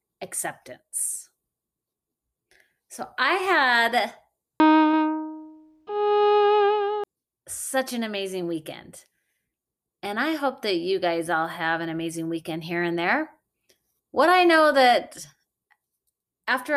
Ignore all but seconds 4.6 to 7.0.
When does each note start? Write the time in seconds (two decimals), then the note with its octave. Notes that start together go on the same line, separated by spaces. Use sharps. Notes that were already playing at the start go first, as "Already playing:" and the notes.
Already playing: D#4
5.92 G#4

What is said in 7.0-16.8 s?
such an amazing weekend. And I hope that you guys all have an amazing weekend here and there. What I know that after